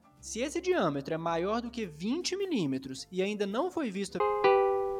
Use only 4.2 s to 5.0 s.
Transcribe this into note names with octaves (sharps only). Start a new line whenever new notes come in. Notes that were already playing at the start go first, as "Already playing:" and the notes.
Already playing: G#4 C5
G4 B4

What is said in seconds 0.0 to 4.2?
Se esse diâmetro é maior do que 20 milímetros e ainda não foi visto a